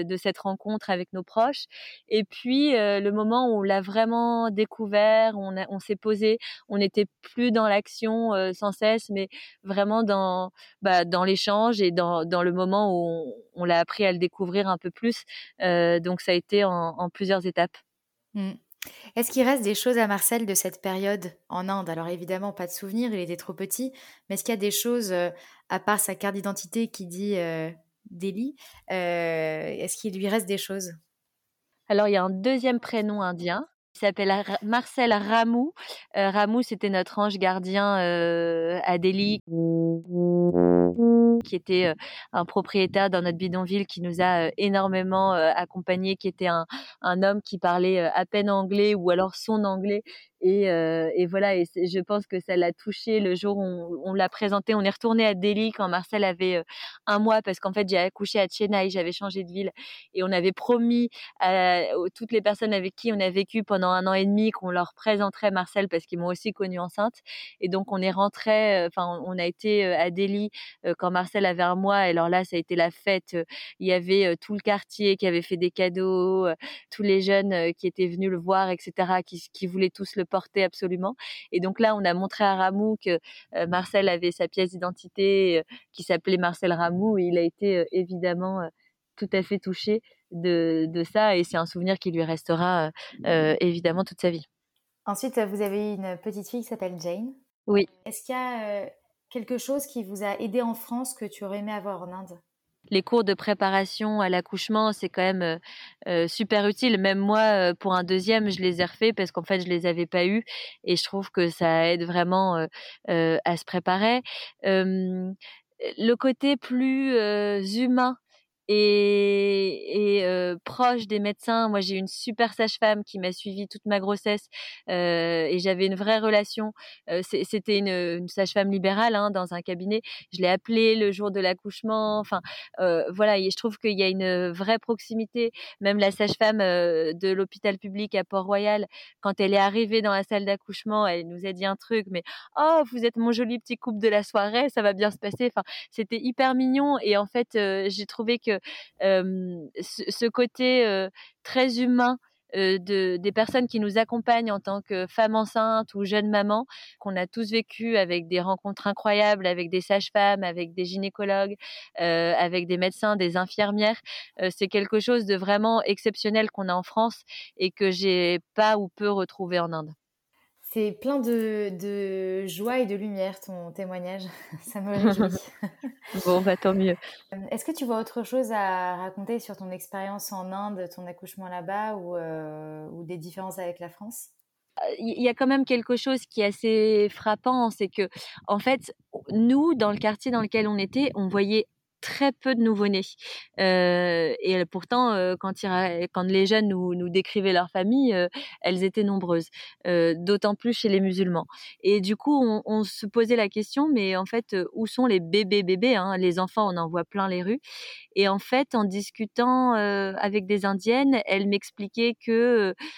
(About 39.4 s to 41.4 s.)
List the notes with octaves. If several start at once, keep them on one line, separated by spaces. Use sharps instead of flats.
E3
F3
F2
A#3